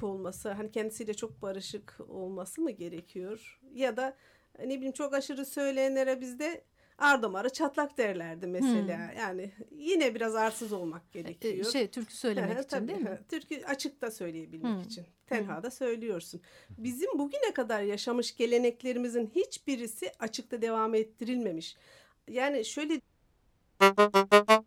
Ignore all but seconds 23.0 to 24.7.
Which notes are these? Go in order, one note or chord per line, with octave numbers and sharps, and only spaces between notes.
G3
G#3
G3
G#3
A3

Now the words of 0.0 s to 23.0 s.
olması, hani kendisiyle çok barışık olması mı gerekiyor? Ya da ne bileyim çok aşırı söyleyenlere bizde ardamarı çatlak derlerdi mesela. Hmm. Yani yine biraz arsız olmak e, gerekiyor. Şey türkü söylemek için tabii, değil mi? Türkü açıkta söyleyebilmek hmm. için. Tenhada söylüyorsun. Bizim bugüne kadar yaşamış geleneklerimizin hiçbirisi açıkta devam ettirilmemiş. Yani şöyle